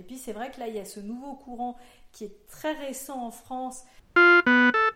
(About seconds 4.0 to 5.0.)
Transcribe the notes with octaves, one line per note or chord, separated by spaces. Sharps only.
F4
B3
A4